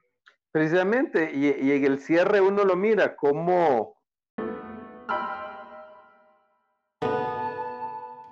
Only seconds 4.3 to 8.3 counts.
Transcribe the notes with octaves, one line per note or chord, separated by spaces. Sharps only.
A3 B3
D#5 G5 B5 C6 E6 F6
B2 D3 B3 A5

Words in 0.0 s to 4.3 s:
Precisamente, y, en el cierre uno lo mira como